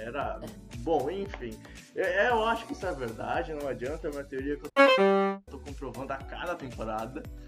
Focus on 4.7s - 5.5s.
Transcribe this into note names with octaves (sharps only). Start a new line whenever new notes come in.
C#4
C5
G3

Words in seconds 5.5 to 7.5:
tô comprovando a cada temporada.